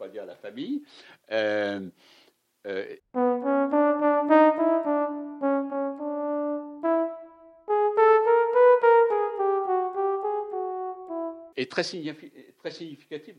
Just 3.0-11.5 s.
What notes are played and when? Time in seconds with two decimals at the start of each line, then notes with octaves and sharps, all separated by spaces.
3.15 B3
3.44 C#4
3.72 D4
4.01 D4
4.30 D#4
4.58 E4
4.86 D4
5.42 C#4
5.71 C#4
6.00 D4
6.84 E4
7.69 G#4
7.97 A4
8.26 A#4
8.55 B4
8.82 A#4
9.10 G#4
9.39 G4
9.68 F#4
9.96 G4
10.23 G#4
10.52 F#4
11.09 E4